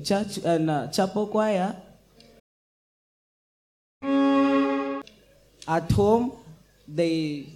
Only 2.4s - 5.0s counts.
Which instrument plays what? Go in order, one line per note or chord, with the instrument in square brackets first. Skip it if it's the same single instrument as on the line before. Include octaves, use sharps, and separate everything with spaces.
[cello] C#4 G#4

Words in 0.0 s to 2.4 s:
church and uh, chapel choir.